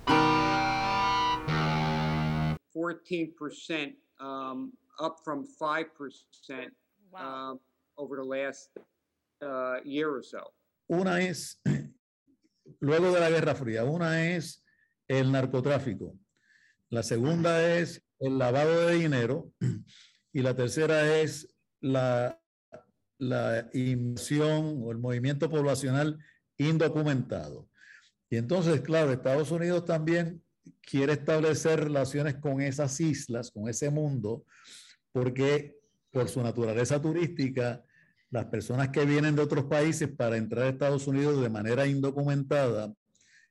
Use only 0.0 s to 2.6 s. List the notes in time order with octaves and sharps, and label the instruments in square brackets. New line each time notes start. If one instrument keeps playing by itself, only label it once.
[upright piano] B2 D#3 A#4 [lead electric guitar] G5 B5
[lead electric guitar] D#2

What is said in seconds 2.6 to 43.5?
14%, um, up from 5% wow. um, over the last uh, year or so. Una es, luego de la Guerra Fría, una es el narcotráfico. La segunda es el lavado de dinero y la tercera es la, la invasión o el movimiento poblacional indocumentado. Y entonces, claro, Estados Unidos también quiere establecer relaciones con esas islas, con ese mundo, porque por su naturaleza turística, las personas que vienen de otros países para entrar a Estados Unidos de manera indocumentada,